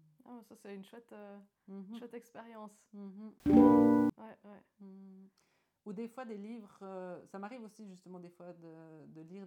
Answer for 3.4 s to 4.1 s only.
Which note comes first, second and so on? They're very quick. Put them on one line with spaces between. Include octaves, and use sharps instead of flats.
D4 G4 A#3 B4